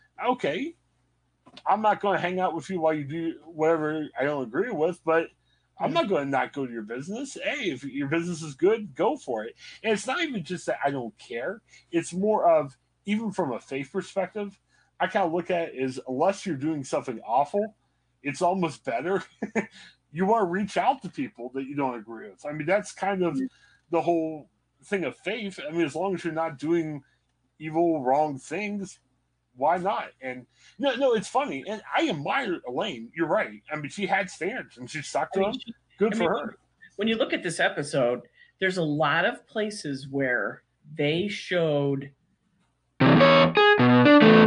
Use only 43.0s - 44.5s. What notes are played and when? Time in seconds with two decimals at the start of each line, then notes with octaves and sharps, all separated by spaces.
43.01 C3 E3
43.16 E2 C#5
43.57 G#4
43.79 B2
44.05 D4
44.22 E2 A3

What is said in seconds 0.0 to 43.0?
Okay, I'm not going to hang out with you while you do whatever I don't agree with, but I'm mm-hmm. not going to not go to your business. Hey, if your business is good, go for it. And it's not even just that I don't care. It's more of even from a faith perspective, I kind of look at it is unless you're doing something awful, it's almost better. you want to reach out to people that you don't agree with. I mean, that's kind of mm-hmm. the whole thing of faith. I mean, as long as you're not doing evil, wrong things, why not? And no, no, it's funny, and I admire Elaine. You're right. I mean, she had standards, and she stuck to I mean, them. Good I for mean, her. when you look at this episode, there's a lot of places where they showed